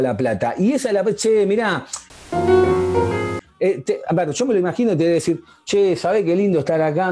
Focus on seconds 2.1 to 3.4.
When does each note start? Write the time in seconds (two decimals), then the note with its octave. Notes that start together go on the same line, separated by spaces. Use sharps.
2.32 F#2 F3 A#3 F4
2.48 F#4
2.63 F#2 F3 C4 F#4
2.95 G#2 F3 C4 A#4
3.11 G#4